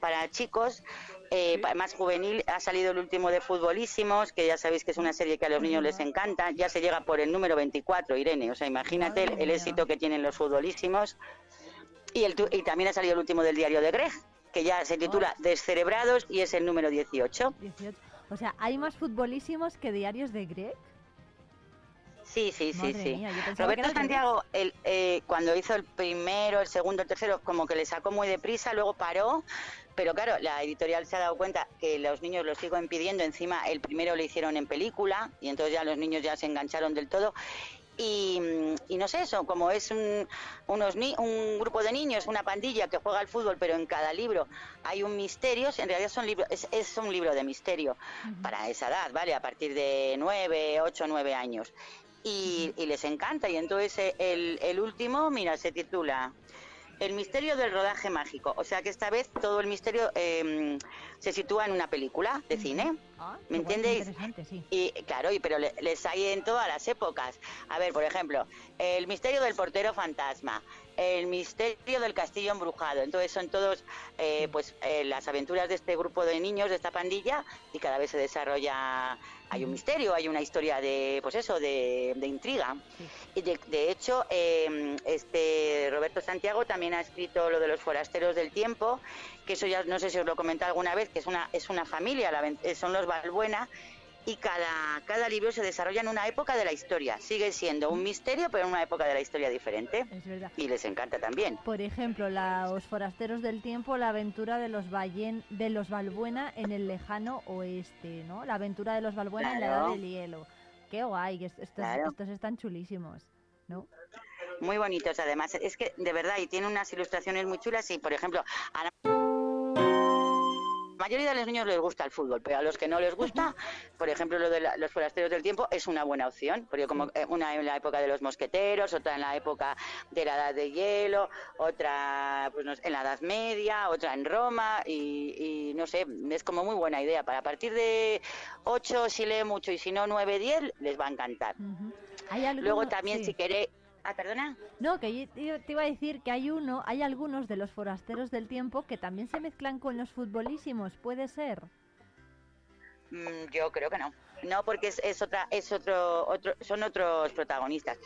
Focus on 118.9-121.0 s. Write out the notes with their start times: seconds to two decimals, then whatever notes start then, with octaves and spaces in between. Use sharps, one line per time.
119.05 C4 A4
119.76 F#3 D#4 C6